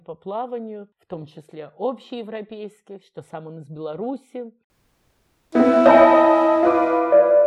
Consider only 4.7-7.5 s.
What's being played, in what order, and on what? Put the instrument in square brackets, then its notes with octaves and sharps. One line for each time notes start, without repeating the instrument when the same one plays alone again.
[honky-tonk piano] B3 C4 [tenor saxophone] E4
[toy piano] C#5 E5 G#5 [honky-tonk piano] D#5 A5 B5
[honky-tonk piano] F4 B4 D6
[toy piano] D5